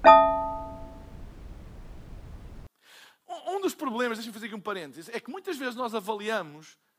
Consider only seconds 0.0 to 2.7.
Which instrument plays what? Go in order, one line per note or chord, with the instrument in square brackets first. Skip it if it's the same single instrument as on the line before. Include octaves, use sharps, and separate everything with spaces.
[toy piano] C#4 E5 A5 D#6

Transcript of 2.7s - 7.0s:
Um dos problemas, deixa-me fazer aqui um parênteses, é que muitas vezes nós avaliamos